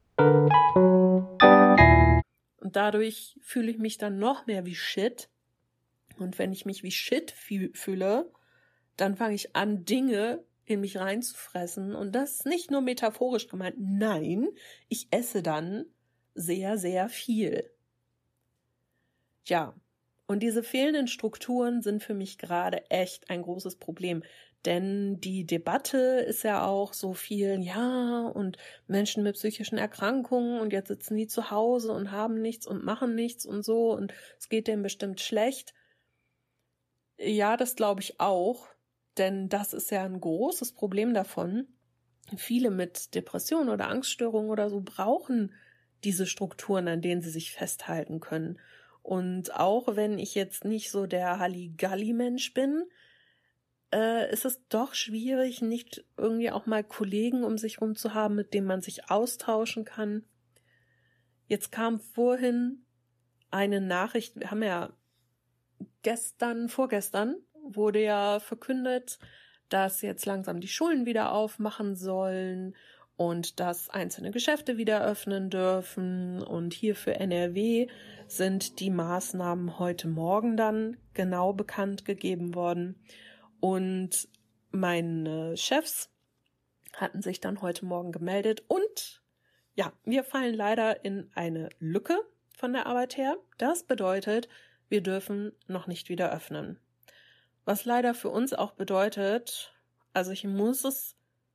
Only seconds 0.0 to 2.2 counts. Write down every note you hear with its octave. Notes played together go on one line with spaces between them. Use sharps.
D3 A#4 B4
G#5 B5
F#3
G3 B3 D4 G5 D#6 A6
D#2 A#2 E4 G#5 A#6 C7